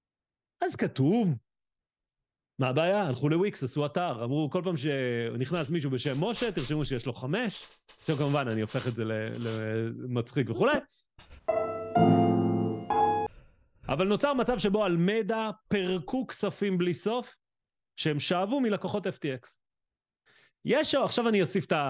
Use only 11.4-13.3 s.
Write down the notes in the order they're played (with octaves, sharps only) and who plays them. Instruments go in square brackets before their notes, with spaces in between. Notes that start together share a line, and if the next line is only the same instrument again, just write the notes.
[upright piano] E5
[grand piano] A2 F3 G#3 C4 [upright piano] F5
[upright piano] G#5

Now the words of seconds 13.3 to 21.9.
אבל נוצר מצב שבו על מדע פירקו כספים בלי סוף, שהם שאבו מלקוחות FTX. יש, עכשיו אני אוסיף את